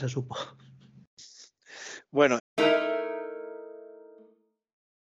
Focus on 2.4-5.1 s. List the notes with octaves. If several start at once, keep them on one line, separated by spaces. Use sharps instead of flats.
A3 D#4 E4 A#4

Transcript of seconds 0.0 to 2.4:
se supo. Bueno,